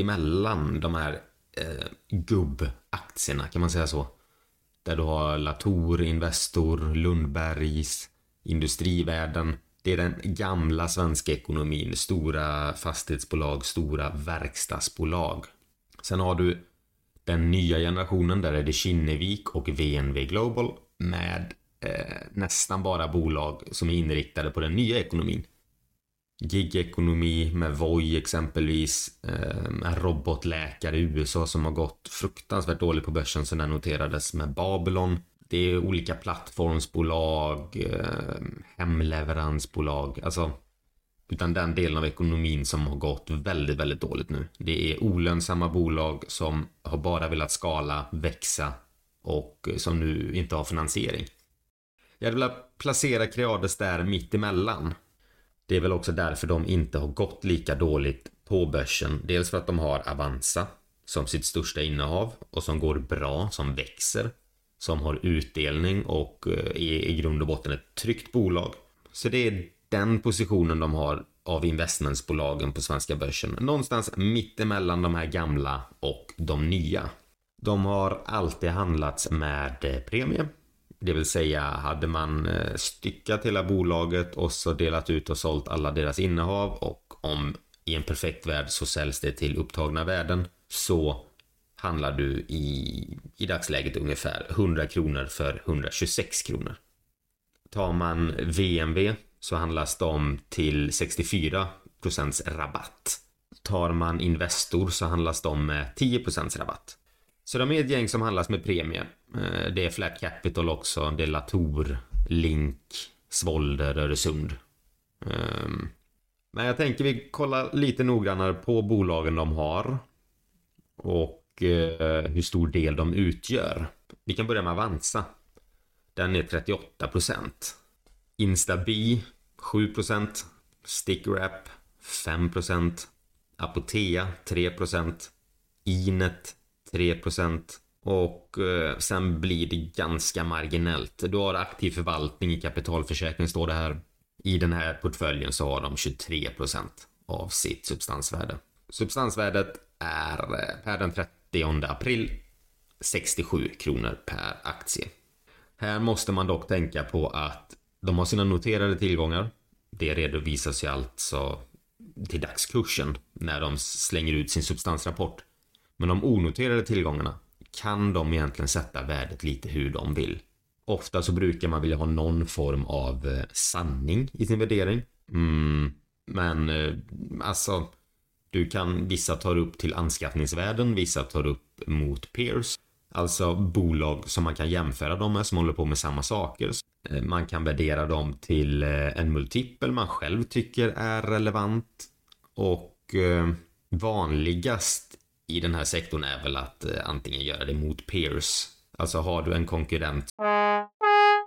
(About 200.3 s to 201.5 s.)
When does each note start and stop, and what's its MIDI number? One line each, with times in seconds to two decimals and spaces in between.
200.41 200.80 56
201.02 201.39 68